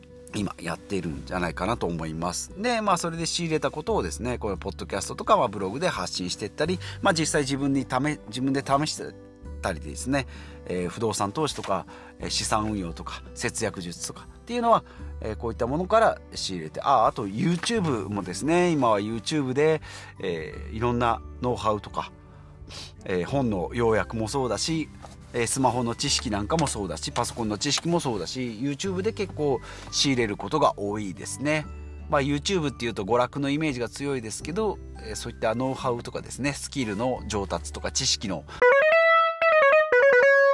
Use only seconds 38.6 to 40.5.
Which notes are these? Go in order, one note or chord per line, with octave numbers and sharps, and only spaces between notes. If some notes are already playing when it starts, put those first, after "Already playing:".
B4
C#5
D#5
E5
E5
D#5
C#5
D#5
B4
C#5
B4
C#5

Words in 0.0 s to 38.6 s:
今やっているんじゃないかなと思います。で、まあそれで仕入れたことをですね、これポッドキャストとか、まあ、ブログで発信していったり、まあ実際自分に試、自分で試してたりですね、えー、不動産投資とか、え資産運用とか節約術とかっていうのは、えー、こういったものから仕入れてああと YouTube もですね今は YouTube で、えー、いろんなノウハウとか、え本の要約もそうだし えスマホの知識なんかもそうだしパソコンの知識もそうだし YouTube で結構 仕入れることが多いですね。まあ、YouTube っていうと娯楽のイメージが強いですけど、えそういったノウハウとかですねスキルの上達とか知識の